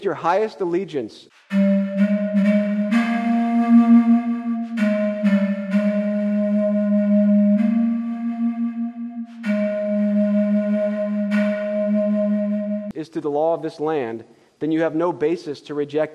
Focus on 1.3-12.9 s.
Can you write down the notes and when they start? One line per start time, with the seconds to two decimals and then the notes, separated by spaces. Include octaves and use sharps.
1.51 G3
1.97 G#3
2.35 G3
2.44 G#3
2.91 A#3
4.78 G#3
5.24 G3
5.71 G#3
7.58 A#3
9.45 G#3
11.31 G#3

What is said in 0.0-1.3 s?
your highest allegiance